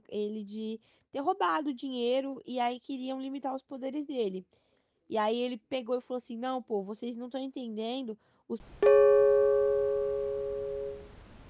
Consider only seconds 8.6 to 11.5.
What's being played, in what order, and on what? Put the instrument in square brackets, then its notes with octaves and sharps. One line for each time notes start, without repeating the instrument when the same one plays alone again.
[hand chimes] G#4 C#5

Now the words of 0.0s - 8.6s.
ele de ter roubado dinheiro e aí queriam limitar os poderes dele. E aí ele pegou e falou assim: "Não, pô, vocês não estão entendendo os